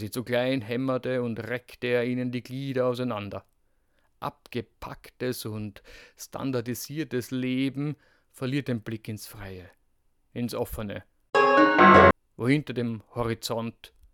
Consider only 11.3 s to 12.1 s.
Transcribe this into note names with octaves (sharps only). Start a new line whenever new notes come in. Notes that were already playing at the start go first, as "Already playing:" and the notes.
C4 G#4 C#5
D#4 F#6
G1 D#5 E6 G#6
F2 B2 G3 F#4 A4 C#5 E5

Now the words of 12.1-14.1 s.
wo hinter dem Horizont